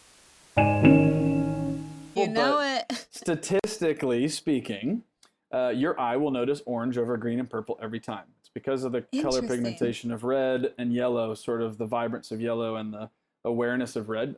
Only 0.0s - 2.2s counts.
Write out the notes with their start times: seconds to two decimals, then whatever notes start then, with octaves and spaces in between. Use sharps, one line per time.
0.57 G#2 D5 G#5 D#7 E7
0.81 A1 D#3 C#4 E7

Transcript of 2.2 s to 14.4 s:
You know it. statistically speaking, uh, your eye will notice orange over green and purple every time. It's because of the color pigmentation of red and yellow, sort of the vibrance of yellow and the awareness of red.